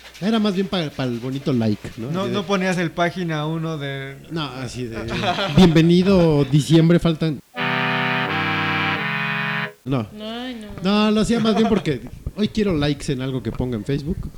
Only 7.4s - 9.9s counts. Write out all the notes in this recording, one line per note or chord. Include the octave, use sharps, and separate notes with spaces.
C3 E3 G3 B3
G2 D#3 G3 C4 E4
C#3 E3 G#3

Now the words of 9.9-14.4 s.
No. Ay, no. No, lo hacía más bien porque hoy quiero likes en algo que ponga en Facebook.